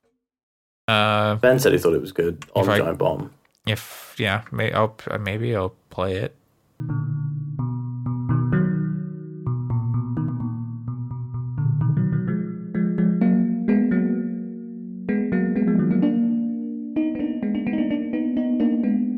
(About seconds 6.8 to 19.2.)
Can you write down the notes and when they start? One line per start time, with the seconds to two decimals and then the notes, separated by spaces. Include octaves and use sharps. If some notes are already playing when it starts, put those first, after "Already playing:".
Already playing: B2 D#3
6.89 A#2 D3
7.59 B2
8.06 B2
8.29 B2 D#3
8.53 D#3 F#3
9.47 B2
9.70 A#2
9.94 B2
10.17 B2 D#3
10.28 B2
10.40 A#2
10.88 B2
11.11 B2
11.34 B2
11.58 A#2 D3
11.81 B2 D#3
11.97 D#3 F#3
12.13 D#3 F#3
12.28 F3 G#3
12.75 F3 G#3
12.98 F3 G#3
13.21 F#3 A#3
13.68 G#3 B3
13.91 F#3 A#3
15.09 G#3 B3
15.32 F#3 A#3
15.56 G#3 B3
15.68 F3 G#3
15.79 D#3 F#3
15.91 F#3 A#3
16.02 A#3 D4
16.96 B3 D#4
17.15 B3
17.19 A#3 D4
17.43 G#3 B3
17.55 A#3 D4
17.67 G#3 B3
17.73 D#4
17.78 A#3 D4
17.90 A#3 D4
18.13 B3 D#4
18.37 B3 D#4
18.60 A#3 D4
18.83 G#3 B3